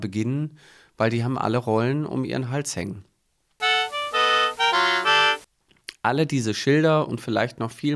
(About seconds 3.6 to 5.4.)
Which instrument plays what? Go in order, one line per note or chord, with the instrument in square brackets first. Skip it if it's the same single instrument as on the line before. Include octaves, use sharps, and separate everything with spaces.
[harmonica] A4 F#5
D5
B3 A4 D#5
A#4 G5
F#3 F4
D4 G4 A4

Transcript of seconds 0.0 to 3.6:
beginnen, weil die haben alle Rollen um ihren Hals hängen.